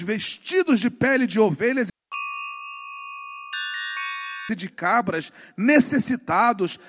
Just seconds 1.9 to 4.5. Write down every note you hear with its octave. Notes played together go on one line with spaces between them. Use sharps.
C#6 D6 D#7
F#6 G6 A6 F7
A#6
C#6 C#7 D#7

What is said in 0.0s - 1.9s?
vestidos de pele de ovelhas